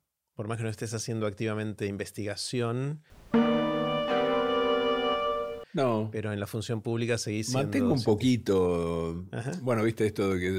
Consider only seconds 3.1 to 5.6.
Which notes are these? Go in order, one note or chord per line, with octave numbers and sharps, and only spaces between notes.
D#3 A#3 B3 D5
G3 B3 C4 A#4